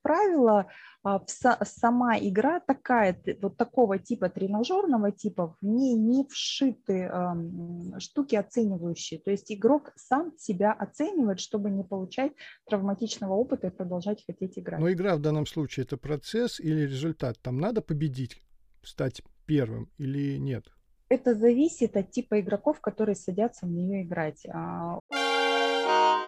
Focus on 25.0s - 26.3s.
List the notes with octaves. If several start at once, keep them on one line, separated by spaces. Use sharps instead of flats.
C#4 A#4 F5 G5
G#3 D#4 F#4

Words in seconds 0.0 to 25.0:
правило, а, сама игра такая, вот такого типа тренажерного типа, в ней не вшиты штуки оценивающие. То есть игрок сам себя оценивает, чтобы не получать травматичного опыта и продолжать хотеть играть. Но игра в данном случае это процесс или результат? Там надо победить, стать первым или нет? Это зависит от типа игроков, которые садятся в нее играть. А